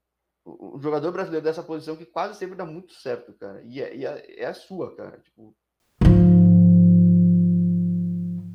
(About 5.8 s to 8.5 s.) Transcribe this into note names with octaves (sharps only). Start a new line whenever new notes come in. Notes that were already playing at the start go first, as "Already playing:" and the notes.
G#2 F3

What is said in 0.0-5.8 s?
o jogador brasileiro dessa posição que quase sempre dá muito certo, cara. E é, e é, é a sua, cara. Tipo,